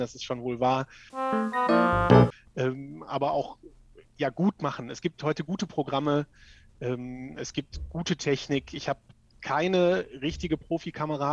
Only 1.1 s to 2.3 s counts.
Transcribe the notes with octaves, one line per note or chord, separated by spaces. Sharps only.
C4
A3
B3 A#6
F3 A#3 E4 D5
G#1
B1 D4 G4 G#4 E5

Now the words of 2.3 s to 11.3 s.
ähm, aber auch ja gut machen. Es gibt heute gute Programme, ähm, es gibt gute Technik. Ich habe keine richtige Profikamera,